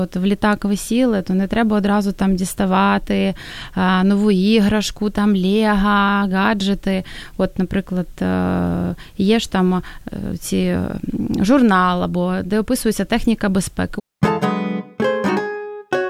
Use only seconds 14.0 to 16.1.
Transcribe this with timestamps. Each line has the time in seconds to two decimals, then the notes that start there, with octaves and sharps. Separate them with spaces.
14.23 E3 G#3 A4 F5 A5
14.41 D3 F#3 G#3 B3
15.00 A3 G#4 C5
15.24 G3 G#3 D4 D#4 F#4
15.37 G#4
15.93 F#4 C#5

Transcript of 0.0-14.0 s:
от в літак висіли, то не треба одразу там діставати а, нову іграшку, там лега, гаджети. От, наприклад, е, є ж там ці журнал або де описується техніка безпеки.